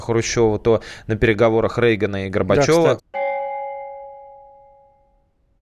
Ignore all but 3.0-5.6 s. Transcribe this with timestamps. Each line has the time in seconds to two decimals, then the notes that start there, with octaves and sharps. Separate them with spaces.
3.14 C#5 G5 G#5 C7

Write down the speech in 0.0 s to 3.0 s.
Хрущева, то на переговорах Рейгана и Горбачева